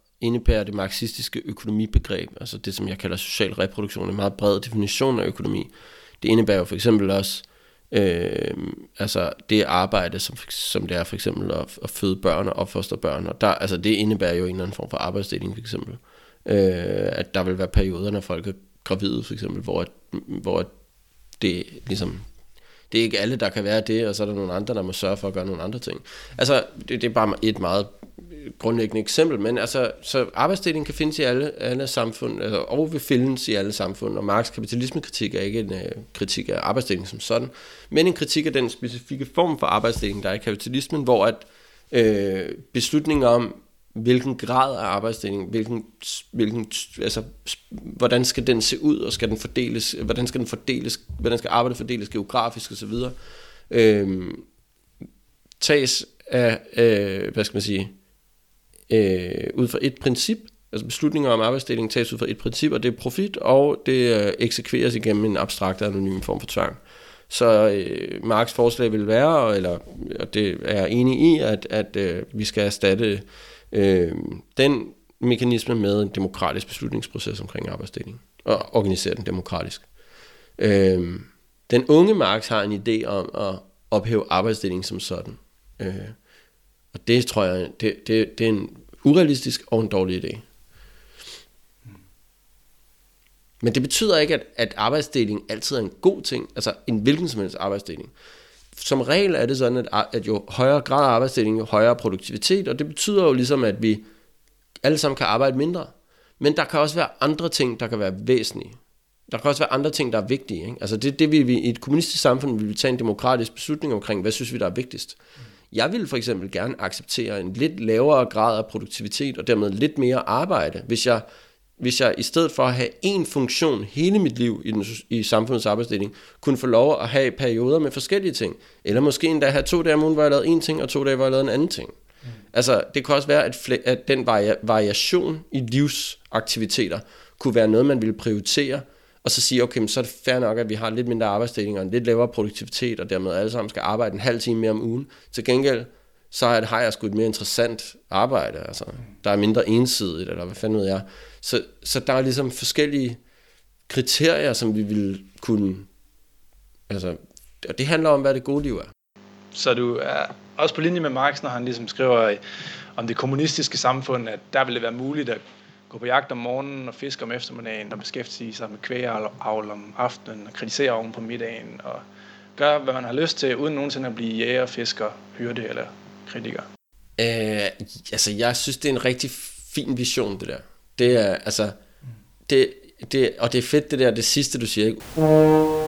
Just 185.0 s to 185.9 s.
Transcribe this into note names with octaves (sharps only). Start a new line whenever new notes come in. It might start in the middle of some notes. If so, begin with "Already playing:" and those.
D#3